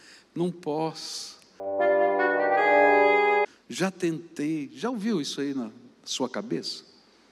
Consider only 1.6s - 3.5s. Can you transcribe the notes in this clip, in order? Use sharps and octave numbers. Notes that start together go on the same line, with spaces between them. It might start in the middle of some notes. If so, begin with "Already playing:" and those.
Already playing: G2
G3 F4
F4
G2
F#4
D#3
G4
G4
G2 G#4
G3
G2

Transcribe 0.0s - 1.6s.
não posso,